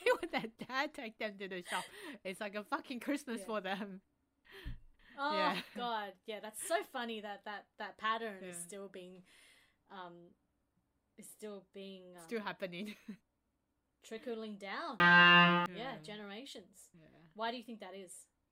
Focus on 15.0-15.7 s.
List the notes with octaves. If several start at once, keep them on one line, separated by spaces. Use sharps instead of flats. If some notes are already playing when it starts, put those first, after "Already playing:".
Already playing: F3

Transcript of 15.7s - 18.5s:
Yeah. Yeah. generations. yeah. Why do you think that is?